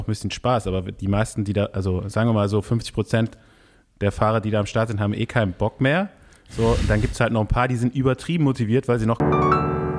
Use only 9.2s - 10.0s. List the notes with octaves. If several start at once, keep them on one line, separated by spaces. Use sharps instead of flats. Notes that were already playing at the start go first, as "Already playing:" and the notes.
Already playing: E1 D2 D3 F#3
D6
C#6
E6